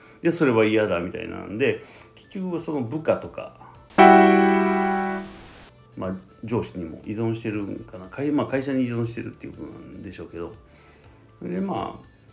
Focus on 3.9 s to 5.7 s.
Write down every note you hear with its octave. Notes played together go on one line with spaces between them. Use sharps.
G3 E4 F#4 E5 F#5 G5